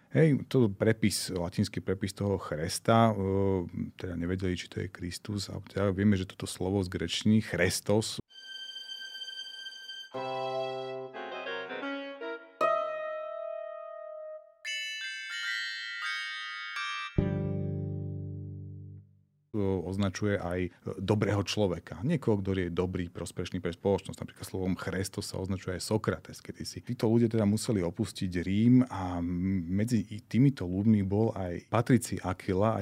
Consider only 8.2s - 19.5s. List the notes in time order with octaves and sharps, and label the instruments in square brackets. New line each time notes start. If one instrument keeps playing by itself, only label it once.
[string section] G6
[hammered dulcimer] C3 B5 [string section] E5
[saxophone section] A3 C4 C#4 F4 F#4 G#4
F#3 C4 G#4 C5 D#5 E5
C3 F#3 A#4 C5 C#5
B2 D#3 F#3 G#3 C4 B4
C#4
E4 A#4
[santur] D#5 E5
[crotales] A6 C7 C#7 E7 F#7
G6 C7
F6 A6 A#6 F#7
F6 G6 A#6 B6
D#6 F6 G6 G#6 C#7
D6 F6 G6 G#6 D7
[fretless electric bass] G2 D3 F3 G3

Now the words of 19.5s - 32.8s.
označuje aj dobrého človeka. Niekoho, kto je dobrý, prospešný pre spoločnosť. Napríklad slovom Chrestos sa označuje aj Sokrates kedysi. Títo ľudia teda museli opustiť Rím a medzi týmito ľuďmi bol aj Patrici Aquila a